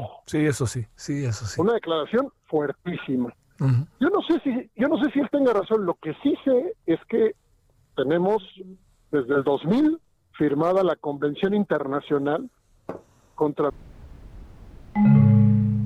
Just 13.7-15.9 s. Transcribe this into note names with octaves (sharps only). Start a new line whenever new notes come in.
G#3
C#3
A2